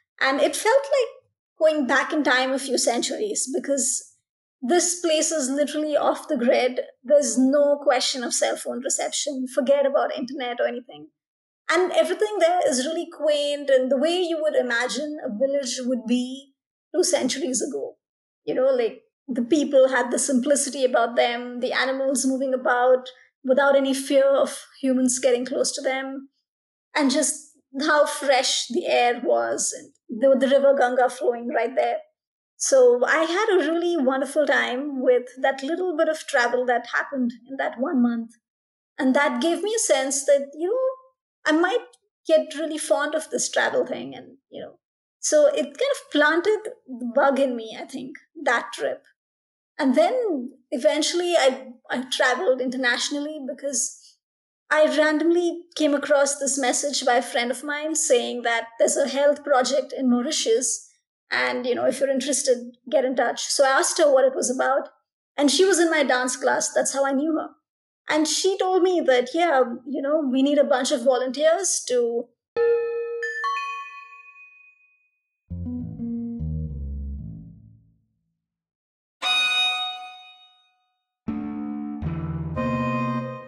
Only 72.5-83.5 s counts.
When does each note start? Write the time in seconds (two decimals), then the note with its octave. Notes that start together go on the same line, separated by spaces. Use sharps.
72.57 A#4
73.23 A6
73.44 C#6
73.57 D#7
75.50 F2
75.66 B3
75.80 A1
75.99 A#3
76.39 D#2
76.70 C#2
77.19 A1
79.22 F#5 D#6
81.28 A3 D4
82.02 E2 D3 E3
82.56 C3 A#3 B3 C5 D#5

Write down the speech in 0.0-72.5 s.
And it felt like going back in time a few centuries because this place is literally off the grid. There's no question of cell phone reception. Forget about internet or anything. And everything there is really quaint and the way you would imagine a village would be two centuries ago. You know, like the people had the simplicity about them, the animals moving about without any fear of humans getting close to them, and just how fresh the air was and the, the river Ganga flowing right there. So I had a really wonderful time with that little bit of travel that happened in that one month. And that gave me a sense that, you know, I might get really fond of this travel thing. And, you know, so it kind of planted the bug in me, I think, that trip. And then eventually I, I traveled internationally because I randomly came across this message by a friend of mine saying that there's a health project in Mauritius. And, you know, if you're interested, get in touch. So I asked her what it was about. And she was in my dance class. That's how I knew her. And she told me that, yeah, you know, we need a bunch of volunteers to,